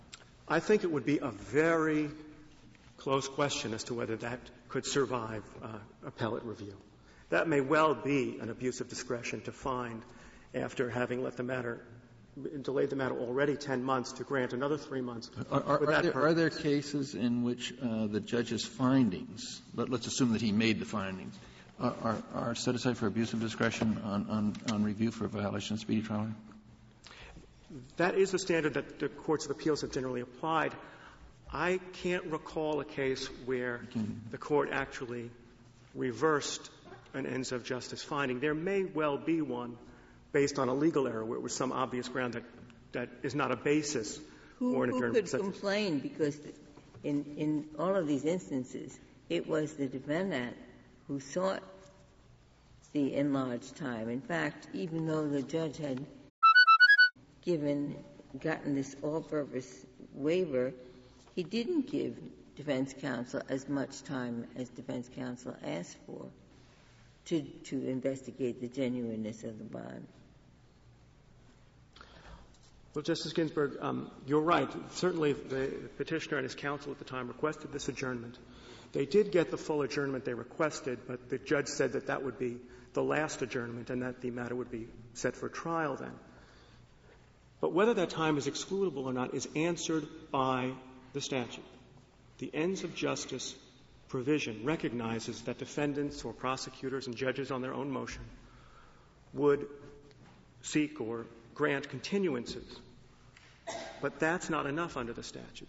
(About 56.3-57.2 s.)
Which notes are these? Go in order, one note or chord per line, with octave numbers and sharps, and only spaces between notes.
E6
F#6
E6
F#6
G#6
F#6